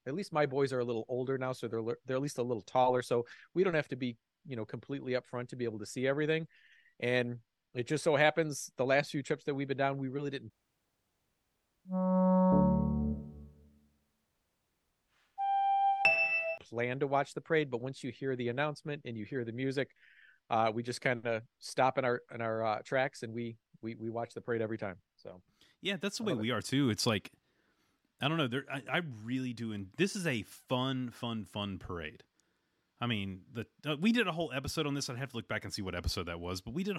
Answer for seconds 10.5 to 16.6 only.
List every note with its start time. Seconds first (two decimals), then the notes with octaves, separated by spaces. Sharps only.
11.88 F#3
12.52 D2
15.38 G5
16.05 E5 E7